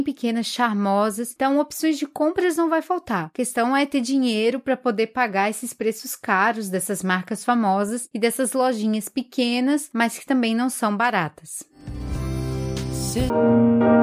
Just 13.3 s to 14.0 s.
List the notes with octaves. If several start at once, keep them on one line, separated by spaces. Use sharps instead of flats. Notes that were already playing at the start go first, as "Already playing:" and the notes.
Already playing: A#2 A#3 D#4 G4 A#4
A#2
A#3 D#4 G4 A#4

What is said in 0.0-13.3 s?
pequenas, charmosas, então opções de compras não vai faltar. A questão é ter dinheiro para poder pagar esses preços caros dessas marcas famosas e dessas lojinhas pequenas, mas que também não são baratas. Ce